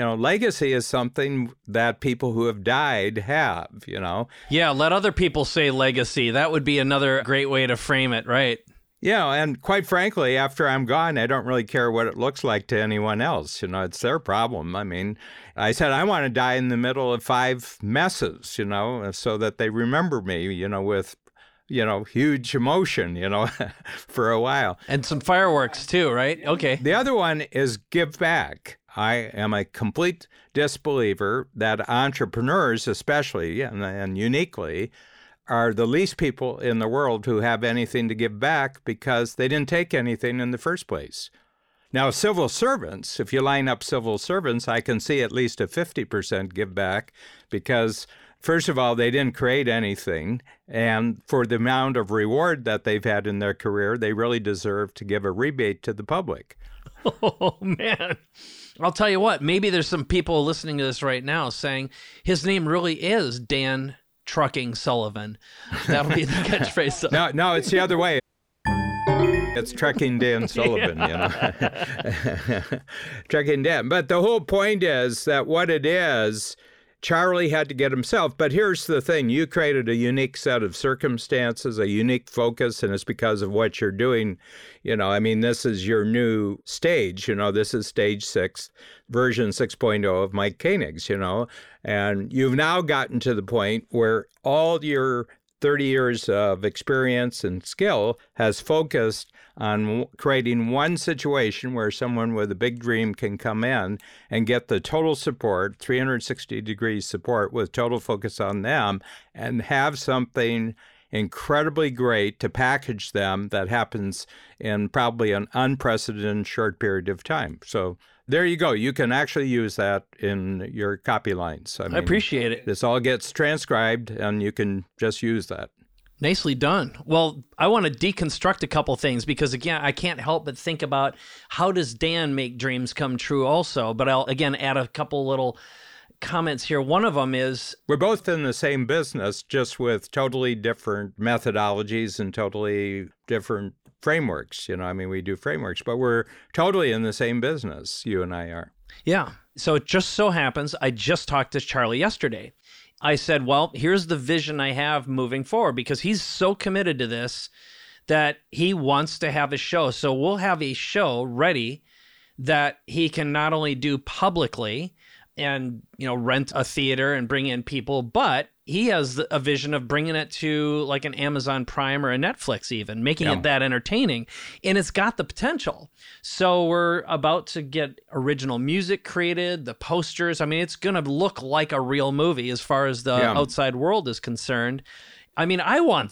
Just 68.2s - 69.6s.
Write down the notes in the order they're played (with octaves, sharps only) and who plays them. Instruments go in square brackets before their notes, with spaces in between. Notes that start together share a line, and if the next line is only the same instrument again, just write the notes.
[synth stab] C#2 G#2 G3 [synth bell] A5 A6
[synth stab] G1 C#3 D#4 [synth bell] G4 D5 G#5
[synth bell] F4 F#4 D#7
[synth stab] G#1 [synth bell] A#6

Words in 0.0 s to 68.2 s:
know, legacy is something that people who have died have, you know. Yeah, let other people say legacy. That would be another great way to frame it, right? Yeah, and quite frankly, after I'm gone, I don't really care what it looks like to anyone else. You know, it's their problem. I mean, I said I want to die in the middle of five messes, you know, so that they remember me, you know, with you know, huge emotion, you know, for a while. And some fireworks too, right? Okay. The other one is give back. I am a complete disbeliever that entrepreneurs, especially and, and uniquely, are the least people in the world who have anything to give back because they didn't take anything in the first place. Now, civil servants, if you line up civil servants, I can see at least a 50% give back because, first of all, they didn't create anything. And for the amount of reward that they've had in their career, they really deserve to give a rebate to the public. Oh, man. I'll tell you what, maybe there's some people listening to this right now saying his name really is Dan trucking Sullivan. That'll be the catchphrase. no, no, it's the other way.